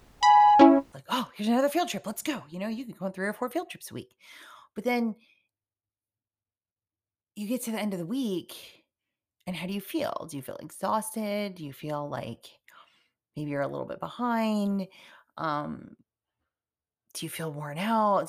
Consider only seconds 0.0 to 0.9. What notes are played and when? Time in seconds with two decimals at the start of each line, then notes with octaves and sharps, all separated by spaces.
0.23 G#5 B5
0.59 C#4 E4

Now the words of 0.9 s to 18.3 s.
Like, oh, here's another field trip. Let's go. You know, you could go on three or four field trips a week. But then you get to the end of the week and how do you feel? Do you feel exhausted? Do you feel like maybe you're a little bit behind? Um, do you feel worn out?